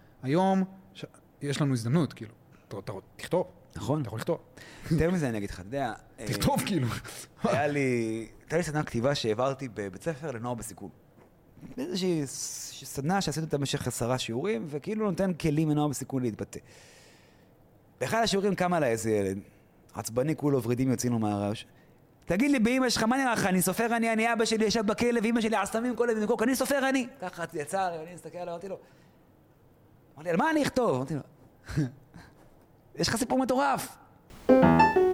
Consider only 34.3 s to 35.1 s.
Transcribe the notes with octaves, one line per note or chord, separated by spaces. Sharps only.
C4
E2
A5
F#4